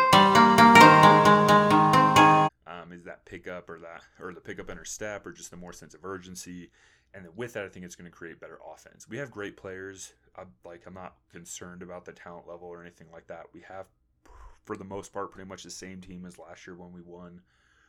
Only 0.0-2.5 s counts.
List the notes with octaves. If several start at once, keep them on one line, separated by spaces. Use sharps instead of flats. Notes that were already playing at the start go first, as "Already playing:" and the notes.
Already playing: C5
G3
A#3
A#3
A#4
D#3 C5
G#3
G#3
G#3
D#3
C4
D#3 G#4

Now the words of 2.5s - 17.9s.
Um, is that pickup or that or the pickup in our step or just the more sense of urgency? And then with that i think it's going to create better offense. We have great players. I, like i'm not concerned about the talent level or anything like that. We have for the most part pretty much the same team as last year when we won